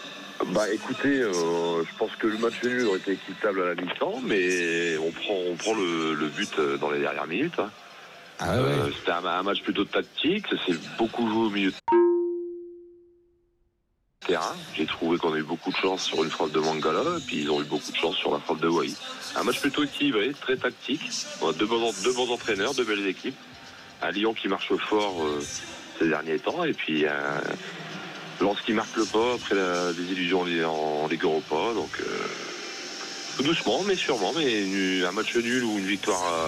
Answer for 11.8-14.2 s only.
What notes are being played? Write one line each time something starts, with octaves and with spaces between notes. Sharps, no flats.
F4 A#5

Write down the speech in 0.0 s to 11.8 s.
Bah écoutez, euh, je pense que le match nul aurait été équitable à la mi-temps, mais on prend, on prend le, le but euh, dans les dernières minutes. hein. Ah Euh, C'était un, un match plutôt tactique, ça s'est beaucoup joué au milieu de